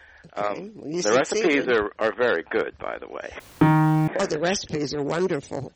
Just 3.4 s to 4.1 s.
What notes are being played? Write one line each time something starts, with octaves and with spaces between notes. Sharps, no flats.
D#3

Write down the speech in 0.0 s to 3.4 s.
Okay. Um, Well, you the recipes are are very good, by the way.